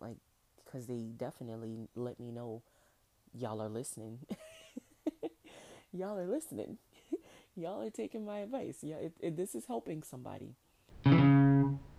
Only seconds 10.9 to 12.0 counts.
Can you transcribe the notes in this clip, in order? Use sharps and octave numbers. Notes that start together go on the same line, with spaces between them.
C#3
E3
C#3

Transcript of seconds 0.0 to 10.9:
Like, because they definitely let me know y'all are listening. y'all are listening. Y'all are taking my advice. Yeah, it, it, this is helping somebody,